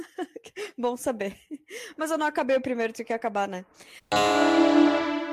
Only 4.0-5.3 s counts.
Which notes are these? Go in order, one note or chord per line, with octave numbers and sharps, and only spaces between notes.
G#2 G#3 D4 E4